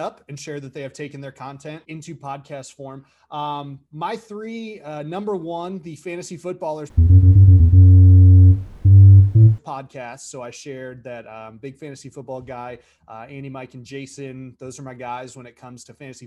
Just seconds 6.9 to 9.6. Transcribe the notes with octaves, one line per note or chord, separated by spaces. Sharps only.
E2
F#2
F#2
G2
F#2
E2
F#2
G2
A2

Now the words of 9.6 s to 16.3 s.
podcast. So I shared that um, big fantasy football guy, uh, Andy, Mike, and Jason. Those are my guys when it comes to fantasy